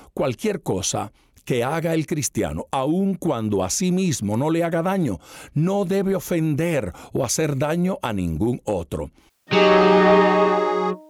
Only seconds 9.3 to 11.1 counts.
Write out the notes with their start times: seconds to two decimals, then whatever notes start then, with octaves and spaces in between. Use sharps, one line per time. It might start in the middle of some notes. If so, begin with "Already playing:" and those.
9.53 F#3 D#4 G4 G#4 D#5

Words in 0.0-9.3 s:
Cualquier cosa que haga el cristiano, aun cuando a sí mismo no le haga daño, no debe ofender o hacer daño a ningún otro.